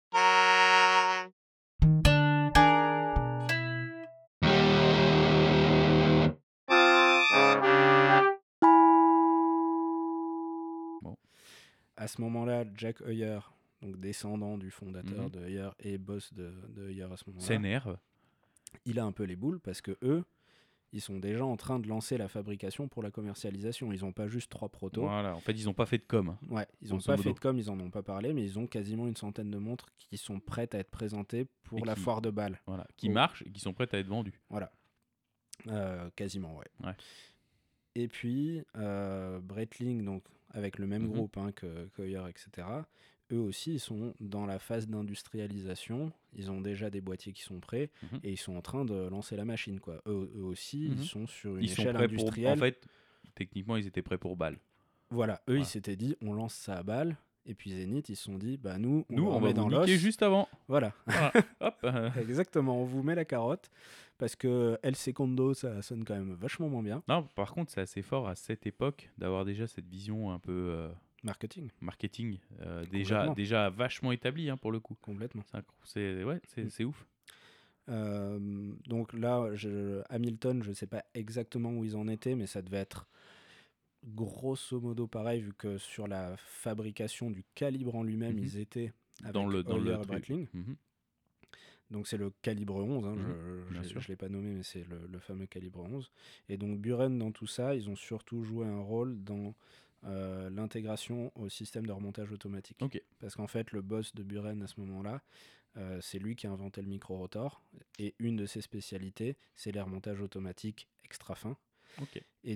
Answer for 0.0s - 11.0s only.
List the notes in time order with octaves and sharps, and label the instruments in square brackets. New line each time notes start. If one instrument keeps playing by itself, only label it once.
[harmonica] F#3 A#4
[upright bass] D#3
[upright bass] D3 [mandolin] D4
[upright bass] D#3 [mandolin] D4 G#4 A#4
[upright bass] B2
[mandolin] E4
[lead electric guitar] D#2 G3
[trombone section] C4 F4 [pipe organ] A5 D6 D#6
[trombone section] G#2 C#3
[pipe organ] C#3 D4 [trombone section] G4
[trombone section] G4
[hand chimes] E4 G#5 B5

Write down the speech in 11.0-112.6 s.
Bon. À ce moment-là, Jack Heuer, donc descendant du fondateur Mhm. de Heuer et boss de, de à ce moment-là, S'énerve. il a un peu les boules parce que eux, ils sont déjà en train de lancer la fabrication pour la commercialisation. Ils n'ont pas juste trois protos. Voilà. En fait, ils ont pas fait de com. hein. Ouais, ils n'ont pas modo. fait de com, ils en ont pas parlé, mais ils ont quasiment une centaine de montres qui sont prêtes à être présentées pour Et la qui- foire de Bâle. Voilà. Qui Oh. marchent et qui sont prêtes à être vendus. Voilà. Euh, quasiment, ouais. Ouais. Et puis, euh, Breitling, donc, avec le même Mhm. groupe hein, que, Heuer, etc., eux aussi, ils sont dans la phase d'industrialisation. Ils ont déjà des boîtiers qui sont prêts Mhm. et ils sont en train de lancer la machine. Quoi. Eux, eux aussi, Mhm. ils sont sur une Ils sont échelle pour. industrielle. En fait, techniquement, ils étaient prêts pour balle. Voilà, eux, Voilà. ils s'étaient dit, on lance ça à balle. Et puis Zenith, ils se sont dit, bah nous, on, Nous, va on remet va dans vous l'os. juste avant. Voilà, Voilà. Hop. exactement, on vous met la carotte. Parce que El Secondo, ça sonne quand même vachement moins bien. Non, par contre, c'est assez fort à cette époque d'avoir déjà cette vision un peu euh, Marketing, marketing euh, déjà, déjà vachement établie hein, pour le coup. complètement. C'est ouais, c'est Mm. ouf. Euh, donc là, je- Hamilton, je ne sais pas exactement où ils en étaient, mais ça devait être grosso modo pareil, vu que sur la fabrication du calibre en lui-même, Mhm. ils étaient avec Dans le dans le. Mhm. Donc c'est le calibre 11, hein, je ne l'ai pas nommé, mais c'est le, le fameux calibre 11. Et donc Buren, dans tout ça, ils ont surtout joué un rôle dans euh, l'intégration au système de remontage automatique. Parce qu'en fait, le boss de Buren à ce moment-là, euh, c'est lui qui a inventé le micro-rotor. Et une de ses spécialités, c'est les remontages automatiques extra fins. Et